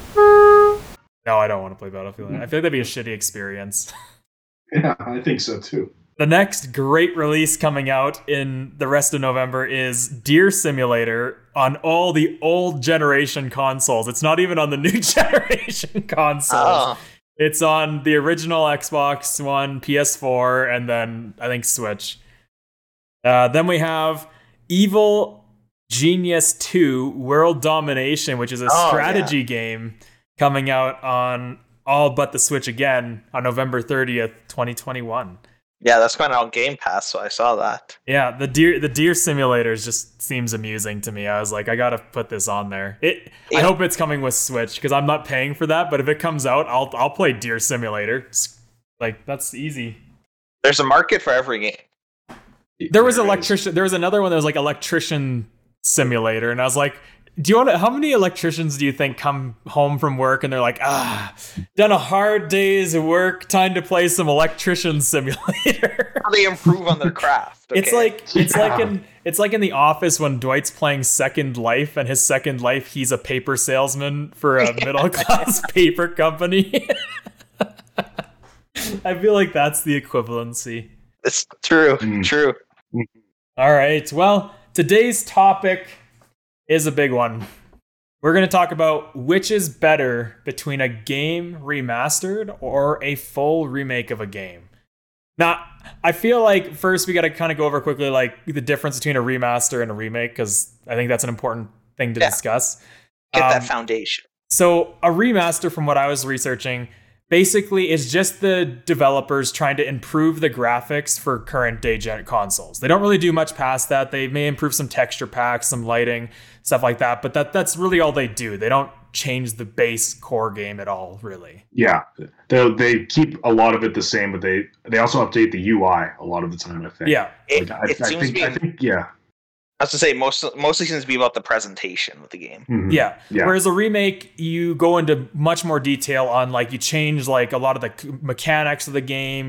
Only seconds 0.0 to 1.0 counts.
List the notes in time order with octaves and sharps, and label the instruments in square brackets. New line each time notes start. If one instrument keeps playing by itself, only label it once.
[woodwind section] G#4